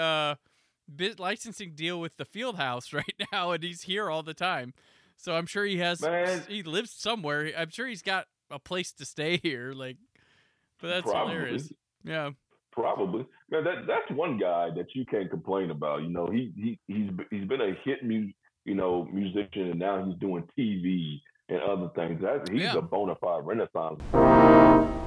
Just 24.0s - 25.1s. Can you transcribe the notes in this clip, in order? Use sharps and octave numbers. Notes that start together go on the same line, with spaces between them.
A#1 C3 D#3 A#3 D#4 E4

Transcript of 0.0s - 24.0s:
uh, bit licensing deal with the Field House right now, and he's here all the time. So I'm sure he has. Man. He lives somewhere. I'm sure he's got a place to stay here. Like, but that's Probably. hilarious. Yeah. Probably. Man, that that's one guy that you can't complain about. You know, he he he's he's been a hit mu- you know musician, and now he's doing TV and other things. That he's Yeah. a bona fide Renaissance